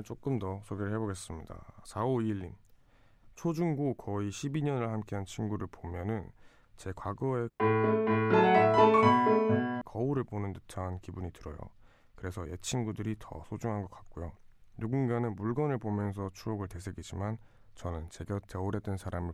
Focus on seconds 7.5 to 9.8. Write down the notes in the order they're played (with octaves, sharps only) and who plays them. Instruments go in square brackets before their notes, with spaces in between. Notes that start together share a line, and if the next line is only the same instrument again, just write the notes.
[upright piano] A2
A3
A2
F#3 A3 A5
F#5
A2 E5
B5
A3 A5
C#6
B2 B5
A3
B2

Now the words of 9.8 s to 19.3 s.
거울을 보는 듯한 기분이 들어요. 그래서 옛 친구들이 더 소중한 것 같고요. 누군가는 물건을 보면서 추억을 되새기지만 저는 제 곁에 오래된 사람을